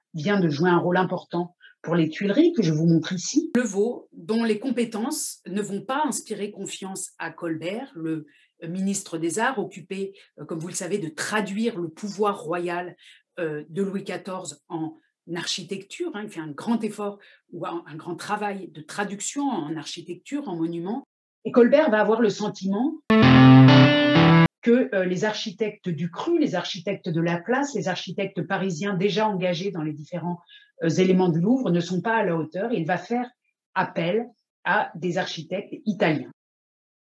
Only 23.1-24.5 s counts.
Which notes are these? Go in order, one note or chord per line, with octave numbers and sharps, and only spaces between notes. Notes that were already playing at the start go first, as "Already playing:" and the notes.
Already playing: A3
C3
D4
E3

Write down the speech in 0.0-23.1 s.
vient de jouer un rôle important pour les Tuileries, que je vous montre ici. Levaux, dont les compétences ne vont pas inspirer confiance à Colbert, le ministre des Arts, occupé, euh, comme vous le savez, de traduire le pouvoir royal de Louis XIV en architecture. Hein. il fait un grand effort ou un, grand travail de traduction en architecture, en monument. Et Colbert va avoir le sentiment